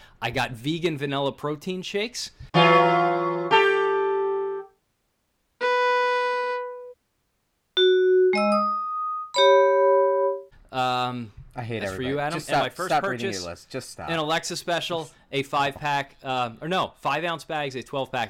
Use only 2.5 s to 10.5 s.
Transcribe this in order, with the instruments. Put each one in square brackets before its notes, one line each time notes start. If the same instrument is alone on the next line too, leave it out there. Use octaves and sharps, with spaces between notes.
[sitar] E3 F#3 F4
G4 A4
[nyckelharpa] B4
[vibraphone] F#4
G#3 D#5 E6
D#6
G4 C#5 B5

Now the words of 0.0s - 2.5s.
I got vegan vanilla protein shakes.